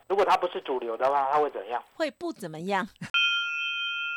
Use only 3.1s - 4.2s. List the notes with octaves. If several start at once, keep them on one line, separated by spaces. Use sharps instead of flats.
F6 D#7 E7 G7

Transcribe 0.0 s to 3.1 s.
如果它不是主流的话，它会怎样？会不怎么样。